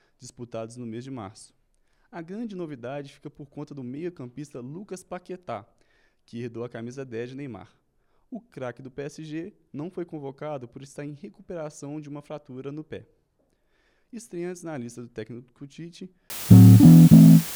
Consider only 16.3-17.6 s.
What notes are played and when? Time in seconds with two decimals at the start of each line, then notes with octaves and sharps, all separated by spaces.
16.50 A2 F#3 C4
16.80 E3 B3 D4
17.11 E3 A3 C4